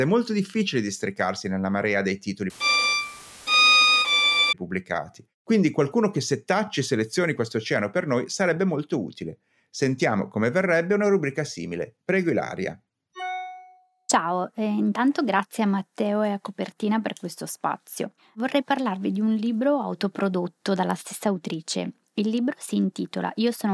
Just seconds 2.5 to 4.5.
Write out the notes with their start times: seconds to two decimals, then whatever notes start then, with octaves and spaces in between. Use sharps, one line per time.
2.62 D6
3.49 D#6
4.08 D6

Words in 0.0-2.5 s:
è molto difficile districarsi nella marea dei titoli